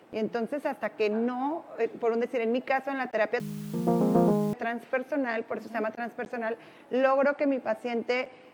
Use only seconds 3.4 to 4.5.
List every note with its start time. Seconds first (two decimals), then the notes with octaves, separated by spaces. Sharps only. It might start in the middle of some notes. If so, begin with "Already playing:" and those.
Already playing: D#3 G#3
3.74 F3 A#3
3.87 F3 A#3
4.00 G#3 C4
4.15 F3 A#3
4.28 D#3 G#3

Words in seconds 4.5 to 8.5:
transpersonal, por eso se llama transpersonal, logro que mi paciente